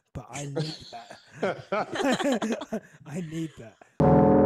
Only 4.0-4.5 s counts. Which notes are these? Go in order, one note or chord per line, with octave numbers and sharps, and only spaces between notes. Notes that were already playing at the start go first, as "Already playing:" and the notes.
Already playing: E1 E2 D3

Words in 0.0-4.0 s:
but I need that. I need that.